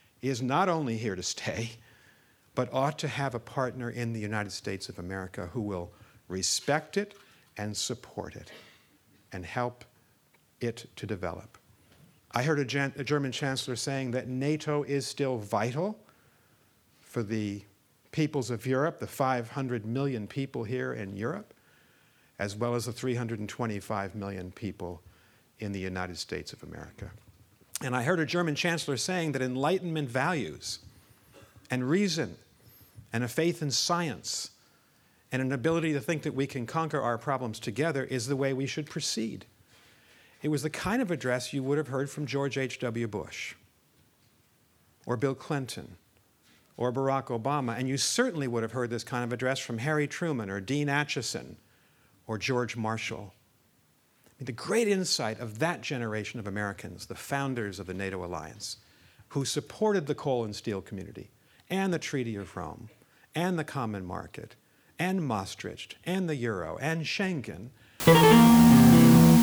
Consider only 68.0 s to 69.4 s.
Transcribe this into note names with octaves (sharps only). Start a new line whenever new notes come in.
E3 B4
A#4
A4
E2 A#3 A#4
E2
C3
E3
E2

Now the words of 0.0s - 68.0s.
is not only here to stay, but ought to have a partner in the United States of America who will respect it and support it and help it to develop. I heard a, Jan- a, German chancellor saying that NATO is still vital for the peoples of Europe, the 500 million people here in Europe, as well as the 325 million people in the United States of America. And I heard a German chancellor saying that Enlightenment values and reason and a faith in science and an ability to think that we can conquer our problems together is the way we should proceed. It was the kind of address you would have heard from George H.W. Bush or Bill Clinton or Barack Obama, and you certainly would have heard this kind of address from Harry Truman or Dean Acheson or George Marshall. I mean, the great insight of that generation of Americans, the founders of the NATO alliance, who supported the coal and steel community and the Treaty of Rome and the common market and Maastricht and the euro and Schengen